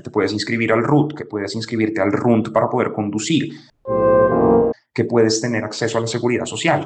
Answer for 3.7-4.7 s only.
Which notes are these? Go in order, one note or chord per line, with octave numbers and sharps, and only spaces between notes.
B1 A2 G4 C5
B1 F#2 A#2 D#3 E3 A#3